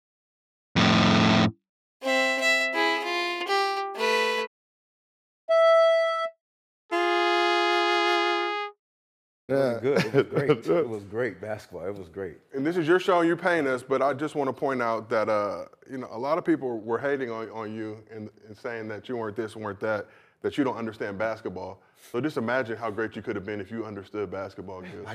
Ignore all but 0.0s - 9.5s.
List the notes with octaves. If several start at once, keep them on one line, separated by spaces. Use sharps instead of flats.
F2 A2
C4 E5
E5
E4 G#4
F4
G4
A3 B4
E5
F4 G#4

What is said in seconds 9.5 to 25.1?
was good. It was great. it was great basketball. It was great. and this is your show you're paying us, but I just want to point out that uh, you know a lot of people were hating on, on you and, and saying that you weren't this and weren't that, that you don't understand basketball. So just imagine how great you could have been if you understood basketball. Gil. I